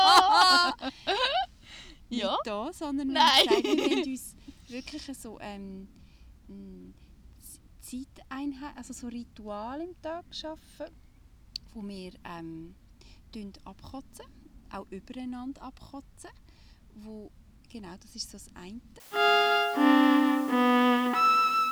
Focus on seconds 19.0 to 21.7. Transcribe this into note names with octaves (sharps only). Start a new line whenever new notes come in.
G#4 F5
C4 D4
B3
E6